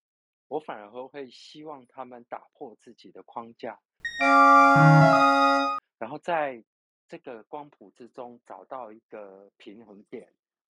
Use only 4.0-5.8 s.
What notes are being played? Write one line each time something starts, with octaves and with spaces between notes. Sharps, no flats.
A#6
C#4 F5 D6
D#3
E5
D#6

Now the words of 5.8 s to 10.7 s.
然后在这个光谱之中找到一个平衡点，